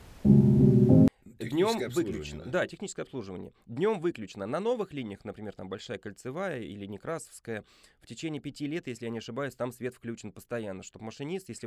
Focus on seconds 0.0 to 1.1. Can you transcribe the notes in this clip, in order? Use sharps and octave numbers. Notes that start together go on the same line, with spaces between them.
C#2 B2 G3
C#2 B2 G3
A2 E3 G#3 C4 D#4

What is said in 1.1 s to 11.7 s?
Днем выключено. Да? да, техническое обслуживание. Днем выключено. На новых линиях, например, там Большая Кольцевая или Некрасовская, в течение пяти лет, если я не ошибаюсь, там свет включен постоянно, чтобы машинист, если